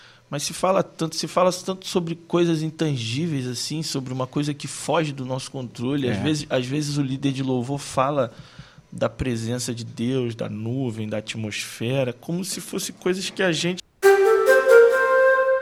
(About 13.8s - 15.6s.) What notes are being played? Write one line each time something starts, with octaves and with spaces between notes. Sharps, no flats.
G4
A4
C5
A#4
C5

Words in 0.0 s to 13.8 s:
Mas se fala tanto, se fala tanto sobre coisas intangíveis, assim, sobre uma coisa que foge do nosso controle. Às, É. vezes, às vezes o líder de louvor fala da presença de Deus, da nuvem, da atmosfera, como se fosse coisas que a gente